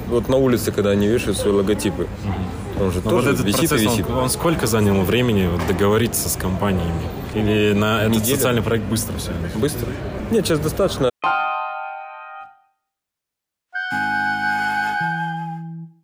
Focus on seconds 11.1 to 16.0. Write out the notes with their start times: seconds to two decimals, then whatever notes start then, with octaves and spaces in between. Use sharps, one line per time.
11.24 D#5 F#5 G5 A5 C6 F6
13.75 F#5 G6
13.92 G#1 G#2 C4 G#5
15.01 E3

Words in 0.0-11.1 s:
вот на улице, когда они вешают свои логотипы, угу. он же Но тоже вот этот висит процесс, и висит. Он, он сколько занял времени вот, договориться с компаниями? Или на этот Неделя. социальный проект быстро все? Быстро. Нет, сейчас достаточно